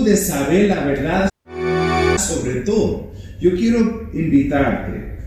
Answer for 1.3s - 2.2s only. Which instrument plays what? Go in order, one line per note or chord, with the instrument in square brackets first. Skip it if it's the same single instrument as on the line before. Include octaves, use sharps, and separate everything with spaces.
[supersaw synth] E2 F#4 D6 A6 C#7 D7